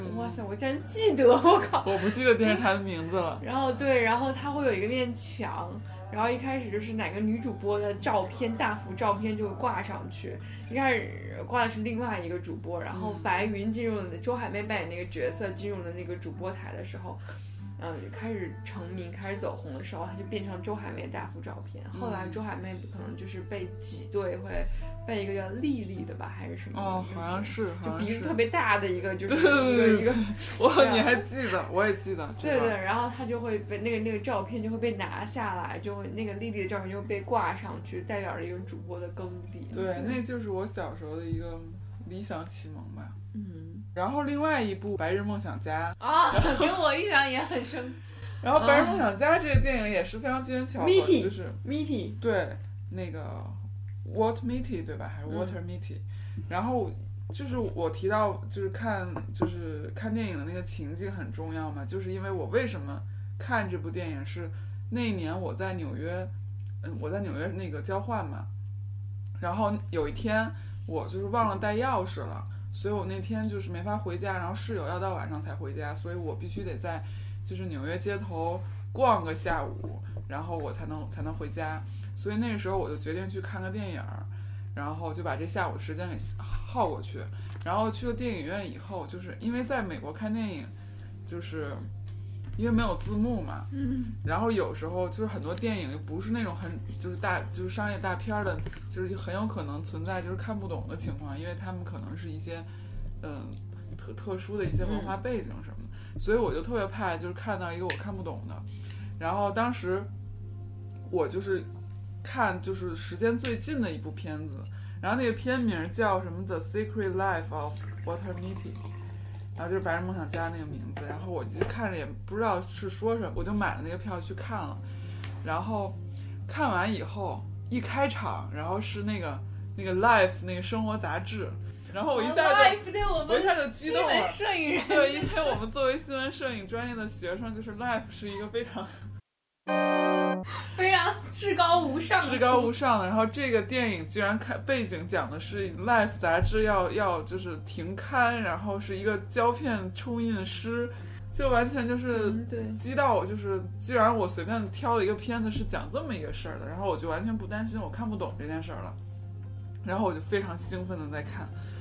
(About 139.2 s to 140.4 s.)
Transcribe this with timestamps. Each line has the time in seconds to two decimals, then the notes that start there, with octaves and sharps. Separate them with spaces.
139.69 F#3 D4 C5 D#5 G5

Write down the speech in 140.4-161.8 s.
非常至高无上的，至高无上的。然后这个电影居然看背景讲的是 Life 杂志要要就是停刊，然后是一个胶片冲印师，就完全就是激到我，就是居然我随便挑了一个片子是讲这么一个事儿的，然后我就完全不担心我看不懂这件事儿了，然后我就非常兴奋的在看，